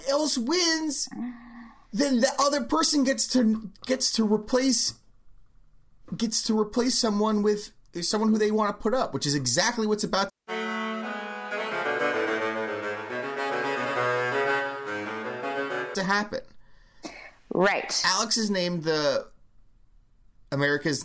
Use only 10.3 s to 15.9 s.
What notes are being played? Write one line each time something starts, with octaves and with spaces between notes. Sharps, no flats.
F#3 A3
G#3 B3
G#3
F#3 A3
C#3 F3
B2 D3
B2 D3
A2
A2
A2
A2
G#2
G#2
A2
B2
C#3
C#3
B2 D3
C#3
B2
C#3
B2
C#3
C#3
G#2
A2
B2
C#3
C#3
B2 D3